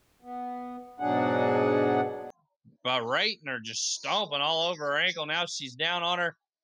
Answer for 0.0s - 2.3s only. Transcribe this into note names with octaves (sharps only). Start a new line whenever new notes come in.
B3
G#2 B2 F#3 D4 G#4 F#5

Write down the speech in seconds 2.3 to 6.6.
berating her, just stomping all over her ankle. Now she's down on her,